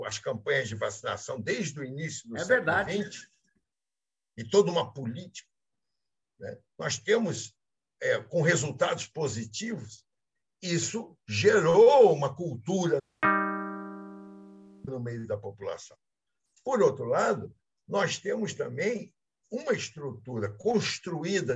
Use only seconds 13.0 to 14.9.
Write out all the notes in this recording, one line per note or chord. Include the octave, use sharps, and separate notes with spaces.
G3 D#4